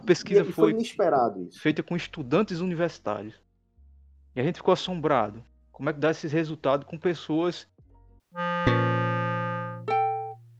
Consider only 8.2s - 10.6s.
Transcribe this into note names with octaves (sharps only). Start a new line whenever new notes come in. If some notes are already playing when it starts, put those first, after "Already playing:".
F3
A#2 C#4 B4
A4 G5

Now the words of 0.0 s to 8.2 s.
a pesquisa foi, foi feita com estudantes universitários. E a gente ficou assombrado. Como é que dá esses resultados com pessoas